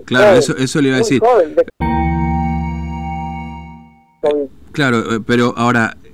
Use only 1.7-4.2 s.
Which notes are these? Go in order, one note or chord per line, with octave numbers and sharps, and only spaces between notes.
D2 E3 A#3 G5 A#5 C#7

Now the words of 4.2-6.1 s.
Claro, eh, pero ahora,